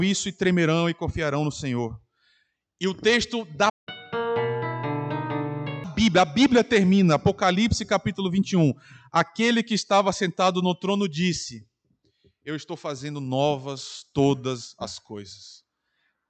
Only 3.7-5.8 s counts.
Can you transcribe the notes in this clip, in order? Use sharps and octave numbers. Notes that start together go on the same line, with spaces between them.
F#5
A#3
B2
E4
D3
D#4
D3
C#5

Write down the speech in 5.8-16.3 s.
Bíblia, a Bíblia termina, Apocalipse capítulo 21. Aquele que estava sentado no trono disse: Eu estou fazendo novas todas as coisas.